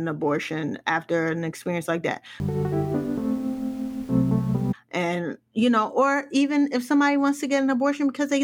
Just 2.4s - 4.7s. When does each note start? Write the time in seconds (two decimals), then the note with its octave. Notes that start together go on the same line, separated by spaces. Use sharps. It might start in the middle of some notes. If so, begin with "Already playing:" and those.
Already playing: F#2 D3 G3
2.48 F#4 A4
2.65 F#4
2.72 E4 G4
2.94 B3 D4
3.18 A3 C4
4.09 C2 C3 F#3 A3 C4
4.31 A3
4.55 G3 B3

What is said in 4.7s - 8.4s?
and you know or even if somebody wants to get an abortion because they